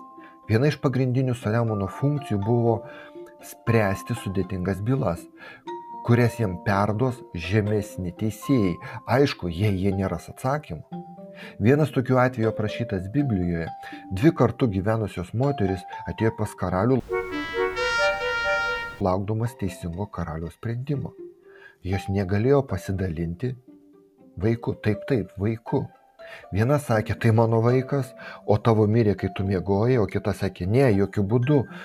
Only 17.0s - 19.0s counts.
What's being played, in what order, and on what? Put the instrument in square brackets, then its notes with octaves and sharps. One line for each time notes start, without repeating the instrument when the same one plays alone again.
[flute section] F#4 A#4
[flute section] D4 [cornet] E4
[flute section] F#4 A#4
[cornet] A#4 [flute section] B4
[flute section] D5 G5
[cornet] A#4 [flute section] B4
[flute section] D5 G5
B4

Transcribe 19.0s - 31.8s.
laukdamas teisingo karaliaus sprendimo jos negalėjo pasidalinti vaiku, taip, taip, vaiku. Viena sakė, tai mano vaikas, o tavo mirė, kai tu mėgojai, o kita sakė, ne, jokių būdų,